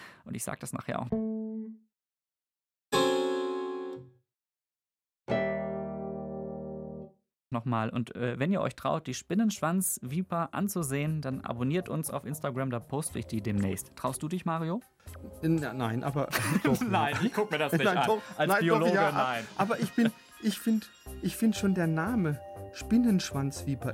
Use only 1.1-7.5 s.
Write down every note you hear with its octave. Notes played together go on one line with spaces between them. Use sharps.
A3
F#3 C4 C#4 A4 G#5
D#2 G3 E5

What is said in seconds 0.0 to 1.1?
Und ich sage das nachher auch